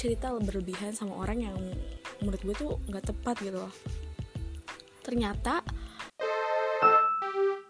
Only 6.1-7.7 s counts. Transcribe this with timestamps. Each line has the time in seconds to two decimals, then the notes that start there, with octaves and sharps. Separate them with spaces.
6.20 A4 C5 D#5
6.82 E6
7.22 G4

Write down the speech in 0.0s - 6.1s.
cerita berlebihan sama orang yang menurut gue tuh nggak tepat gitu loh. Ternyata